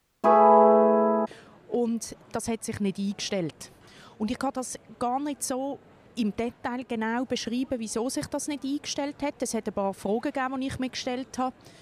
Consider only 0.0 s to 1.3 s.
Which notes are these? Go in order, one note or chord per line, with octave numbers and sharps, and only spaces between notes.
A3 E4 G#4 B4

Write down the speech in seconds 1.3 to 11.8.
Und das hat sich nicht eingestellt. Und ich kann das gar nicht so im Detail genau beschreiben, wieso sich das nicht eingestellt hat. Es hat ein paar Fragen gegeben, die ich mir gestellt habe.